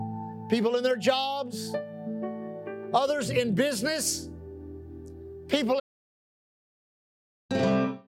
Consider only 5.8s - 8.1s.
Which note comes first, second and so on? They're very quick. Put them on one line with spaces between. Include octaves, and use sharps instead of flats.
C4 A3 C3 G3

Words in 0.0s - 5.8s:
People in their jobs, others in business, people